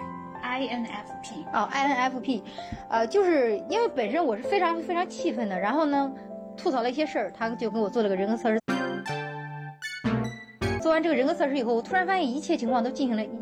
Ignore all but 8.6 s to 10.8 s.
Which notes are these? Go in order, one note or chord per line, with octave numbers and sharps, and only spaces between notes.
C#3 G3 C4 F4 G6
D3 G5 A5
F#6 A6 C#7
C2 B2 A3 A#3
B6
A1 F#2 A#2 G4 G#5 C#7